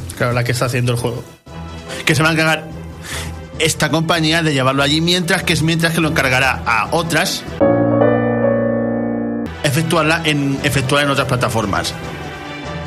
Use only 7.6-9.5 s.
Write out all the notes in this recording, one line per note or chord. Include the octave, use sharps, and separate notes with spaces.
A#1 A#2 A#3 C#5
C#5
B4 D5
C#5